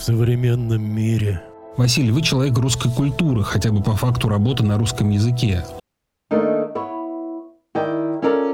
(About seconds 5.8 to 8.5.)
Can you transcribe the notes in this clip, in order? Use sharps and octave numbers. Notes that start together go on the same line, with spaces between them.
D#3 A3 A#3 D4 D#4
B3 E4 C#5
D#3 E4 D5 G5
C#4 F4 A4 A#4 D5